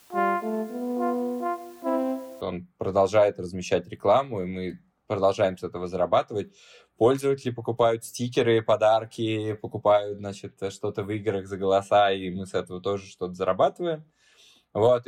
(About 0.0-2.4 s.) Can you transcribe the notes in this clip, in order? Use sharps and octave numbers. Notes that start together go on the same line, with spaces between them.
G3 F4
A3
B3
F4
F4
C4 E4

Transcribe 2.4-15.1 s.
он продолжает размещать рекламу, и мы продолжаем с этого зарабатывать. Пользователи покупают стикеры, подарки, покупают, значит, что-то в играх за голоса, и мы с этого тоже что-то зарабатываем. Вот,